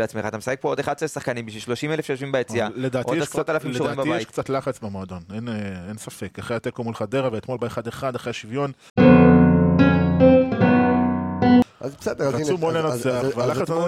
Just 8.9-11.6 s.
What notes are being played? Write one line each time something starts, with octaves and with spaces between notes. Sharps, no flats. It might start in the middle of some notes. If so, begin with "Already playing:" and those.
F2 D3 F#3 B3
C#4
C4
A#3
F#2 D#3 F#3 B3
B3